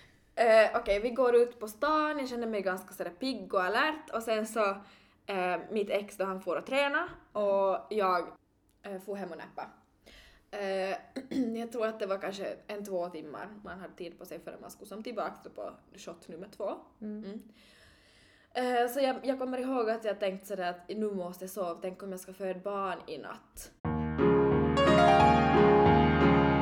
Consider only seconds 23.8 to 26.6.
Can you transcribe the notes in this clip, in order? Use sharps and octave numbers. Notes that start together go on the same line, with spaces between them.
D#2
C#3 F3 G#3
D#2
C#5
C#3 F3 G#3 D#5
F5
G5
D#2 G#5
C#3 F3 G#3
D#2
C#3 F3 G#3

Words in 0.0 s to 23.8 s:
Eh, Okej, vi går ut på stan, jag känner mig ganska sådär pigg och alert och sen så eh, mitt ex då han får att träna och jag eh, får hem och näppa. Eh, jag tror att det var kanske en två timmar man hade tid på sig förrän man skulle som tillbaka på shot nummer två. Mm. Eh, så jag, jag kommer ihåg att jag tänkte sådär att nu måste jag sova, tänk om jag ska föda barn i natt.